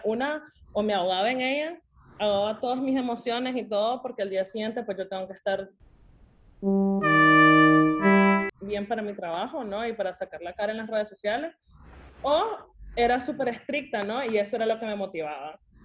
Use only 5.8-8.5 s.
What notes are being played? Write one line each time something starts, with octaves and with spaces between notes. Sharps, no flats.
G3
D#3 D5
G3 E4